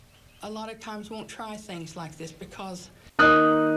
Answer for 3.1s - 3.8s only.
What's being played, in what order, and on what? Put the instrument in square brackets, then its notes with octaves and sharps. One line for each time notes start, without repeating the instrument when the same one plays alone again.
[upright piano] D#3 A#3 D#4 [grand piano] D#6 F#6